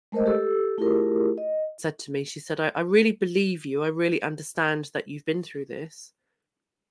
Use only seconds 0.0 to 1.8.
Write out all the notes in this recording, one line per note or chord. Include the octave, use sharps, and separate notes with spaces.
G#3 A3 A#4 C5 D#5
G4 A4 E6
A3 E4 F4 G4 G#4 A#4
D#5